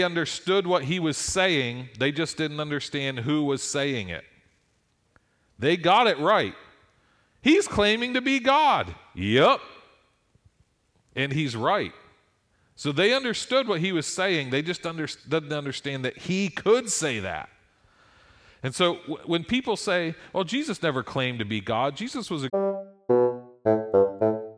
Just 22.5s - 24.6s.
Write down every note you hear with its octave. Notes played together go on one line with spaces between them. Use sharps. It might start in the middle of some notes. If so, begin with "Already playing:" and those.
G3
B2
A2
G2
A2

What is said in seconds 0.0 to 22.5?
understood what he was saying, they just didn't understand who was saying it. They got it right. He's claiming to be God. Yep. And he's right. So they understood what he was saying. They just under, didn't understand that he could say that. And so when people say, well, Jesus never claimed to be God, Jesus was a